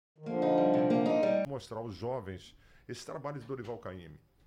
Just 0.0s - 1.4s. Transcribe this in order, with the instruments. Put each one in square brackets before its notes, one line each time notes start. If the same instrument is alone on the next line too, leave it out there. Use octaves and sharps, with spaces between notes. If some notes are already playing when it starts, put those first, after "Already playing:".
[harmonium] D#3
[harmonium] D3 F3 [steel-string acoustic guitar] A#3
[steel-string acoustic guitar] D#4
G3
C3
A#3
D#4
G3